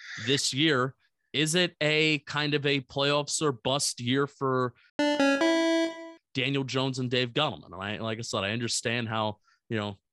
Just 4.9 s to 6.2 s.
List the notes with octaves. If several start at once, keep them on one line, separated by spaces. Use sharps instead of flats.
D4
C#4
E4